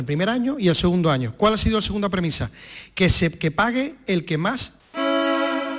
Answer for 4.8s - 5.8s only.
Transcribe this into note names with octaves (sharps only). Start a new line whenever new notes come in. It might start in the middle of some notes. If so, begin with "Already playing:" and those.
C#4 E4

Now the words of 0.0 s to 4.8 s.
el primer año y el segundo año. ¿Cuál ha sido la segunda premisa? Que, se, que pague el que más